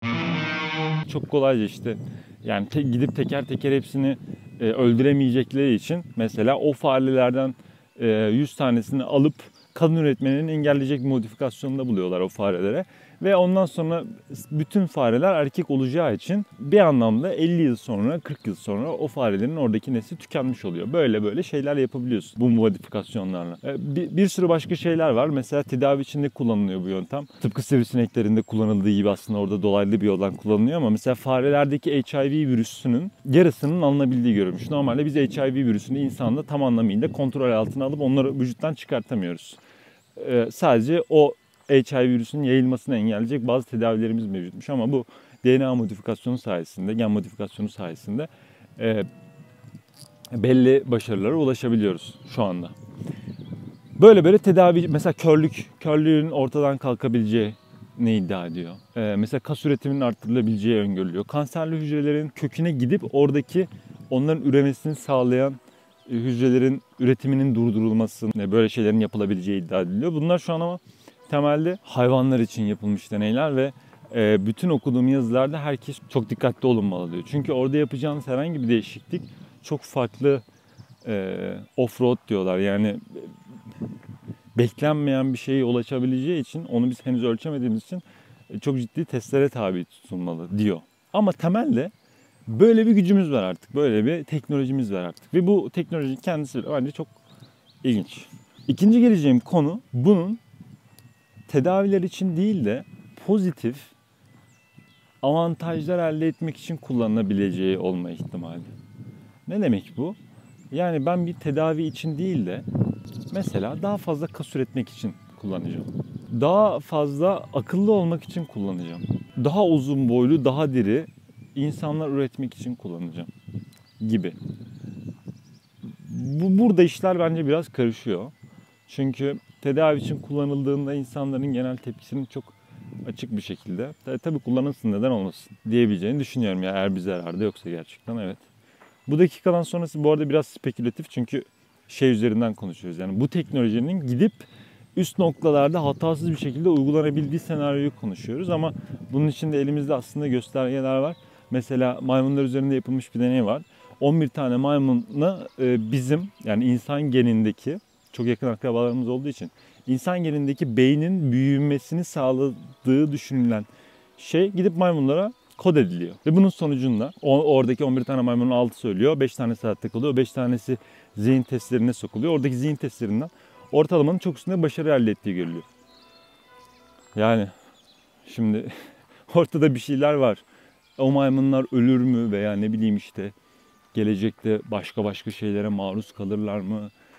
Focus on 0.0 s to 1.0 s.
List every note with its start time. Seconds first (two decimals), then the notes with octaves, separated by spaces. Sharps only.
0.03 A#2
0.13 E3
0.23 F2
0.33 D#3